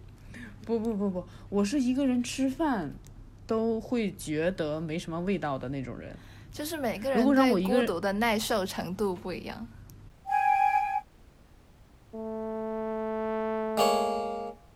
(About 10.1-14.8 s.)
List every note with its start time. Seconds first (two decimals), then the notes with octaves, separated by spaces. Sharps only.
10.28 G5 G#5
12.15 A3
13.77 G#3 A#3 C#5